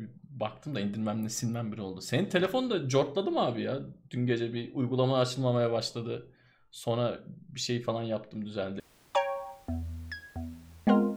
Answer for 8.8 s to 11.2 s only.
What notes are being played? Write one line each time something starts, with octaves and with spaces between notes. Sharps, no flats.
C#5 G5 A#5 C#6
E2
G#6
E2
G#3 B3 C4 F4 A#4